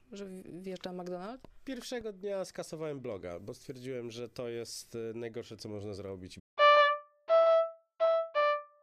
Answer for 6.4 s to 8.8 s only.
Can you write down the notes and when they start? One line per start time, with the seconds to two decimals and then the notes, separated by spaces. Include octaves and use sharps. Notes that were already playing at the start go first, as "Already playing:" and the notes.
6.59 D5
7.29 E5
8.00 E5
8.35 D5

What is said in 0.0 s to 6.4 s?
że w- wjeżdża McDonald's? Pierwszego dnia skasowałem bloga, bo stwierdziłem, że to jest e, najgorsze, co można zrobić i